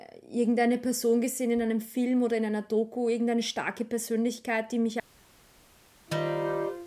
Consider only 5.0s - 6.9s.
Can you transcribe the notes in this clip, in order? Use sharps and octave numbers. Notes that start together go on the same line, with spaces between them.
D#3 G3 D#4 F4 C5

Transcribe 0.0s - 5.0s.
irgendeine Person gesehen in einem Film oder in einer Doku, irgendeine starke Persönlichkeit, die mich